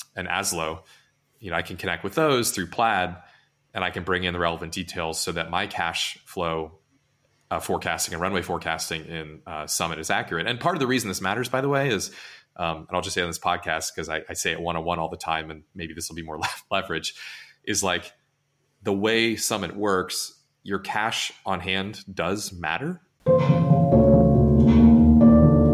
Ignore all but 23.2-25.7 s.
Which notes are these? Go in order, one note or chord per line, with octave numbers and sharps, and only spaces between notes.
C#3 C5
C#3
C#3
D2 C#5
C#3
D2
D#2
D#2
D#2
D#2 D5
D3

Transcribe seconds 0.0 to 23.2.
and Aslo, you know, I can connect with those through Plaid, and I can bring in the relevant details so that my cash flow uh, forecasting and runway forecasting in uh, Summit is accurate. And part of the reason this matters, by the way, is, um, and I'll just say on this podcast because I, I, say it one on one all the time, and maybe this will be more leverage, is like the way Summit works. Your cash on hand does matter.